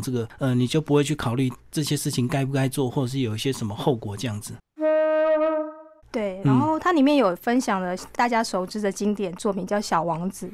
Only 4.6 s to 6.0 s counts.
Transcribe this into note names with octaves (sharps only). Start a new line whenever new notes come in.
D#4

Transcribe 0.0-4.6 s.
这个呃你就不会去考。虑这些事情该不该做，或者是有一些什么后果这样子。